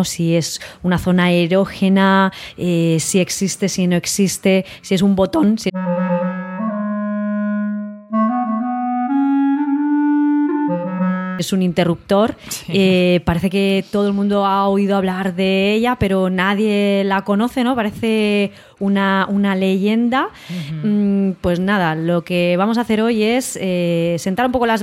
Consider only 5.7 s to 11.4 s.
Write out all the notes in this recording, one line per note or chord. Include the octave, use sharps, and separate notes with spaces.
F#3
F3
F#3
F3
F#3
A3
G#3
A3
B3
A3
B3
C#4
D4
C#4
D4
F4
D4
F3
F#3
F#3